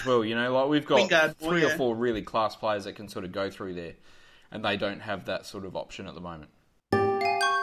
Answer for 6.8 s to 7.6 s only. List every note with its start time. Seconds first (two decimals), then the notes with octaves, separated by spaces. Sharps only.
6.92 G4 A6
7.21 F5 G#5
7.41 C#6 G6